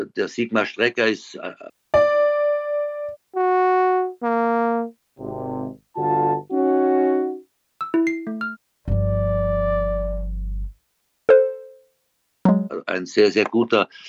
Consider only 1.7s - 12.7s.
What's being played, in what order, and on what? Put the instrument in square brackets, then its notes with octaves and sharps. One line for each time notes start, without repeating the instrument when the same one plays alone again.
[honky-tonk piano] D5
[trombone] F#4
A#3
[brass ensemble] G#1 C3
G1 D3 F4 F#4 A5
C#4 D#4 F#4
[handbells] E6
E4
C7
A3
F6
[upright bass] G1 F3 [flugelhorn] D5
[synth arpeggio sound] A4 C5
F#3 G#3